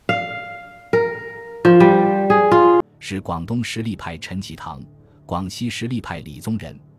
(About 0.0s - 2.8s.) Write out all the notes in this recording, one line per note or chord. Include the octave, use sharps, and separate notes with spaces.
F5
A#4
F3
G3
G#4
F4